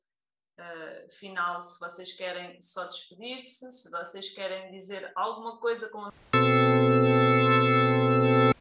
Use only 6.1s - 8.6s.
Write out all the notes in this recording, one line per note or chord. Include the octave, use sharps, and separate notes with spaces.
B2 C4 A4 E6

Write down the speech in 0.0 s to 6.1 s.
ah, final, se vocês querem só despedir-se, se vocês querem dizer alguma coisa, como a